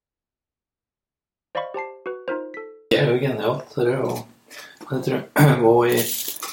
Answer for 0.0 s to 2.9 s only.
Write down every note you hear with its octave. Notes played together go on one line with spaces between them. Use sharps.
C5 D5 D#5 F5 B5 C#6
G4 C5 A5 C7
F#4 B4
D#4 F4 A#4 C5
A4 B6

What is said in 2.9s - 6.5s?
Det er jo genialt. Det er jo Jeg tror jeg var, i,